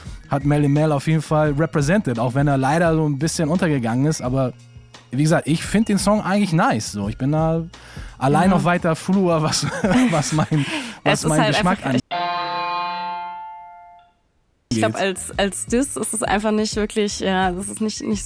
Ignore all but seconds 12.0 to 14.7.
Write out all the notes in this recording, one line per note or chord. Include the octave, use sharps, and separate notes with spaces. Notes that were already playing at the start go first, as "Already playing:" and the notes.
F5 A5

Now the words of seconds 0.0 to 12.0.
hat Melly Mel auf jeden Fall represented, auch wenn er leider so ein bisschen untergegangen ist, aber wie gesagt, ich finde den Song eigentlich nice. So, ich bin da allein noch weiter Flur, was, was mein, was mein halt Geschmack einfach, angeht.